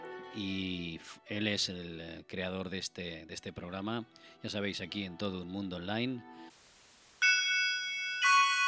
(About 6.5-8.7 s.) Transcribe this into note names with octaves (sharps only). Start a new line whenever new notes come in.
F#6 C#7 E7
C#6 F#6 B6 D#7 F#7